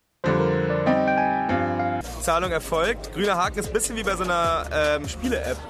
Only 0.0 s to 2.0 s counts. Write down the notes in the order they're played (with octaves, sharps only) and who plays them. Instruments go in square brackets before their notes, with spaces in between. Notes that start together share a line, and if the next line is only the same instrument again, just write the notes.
[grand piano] F2 D3 G3 [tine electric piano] C5
[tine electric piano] A#4
D5
[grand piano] G3 C4 D#4 G4 [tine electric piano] D#5
[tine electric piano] G5
G5
G#5
[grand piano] G2 F3 C4
[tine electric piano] F5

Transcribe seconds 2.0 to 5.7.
Zahlung erfolgt. Grüner Haken ist ein bisschen wie bei so einer ähm, Spiele-App.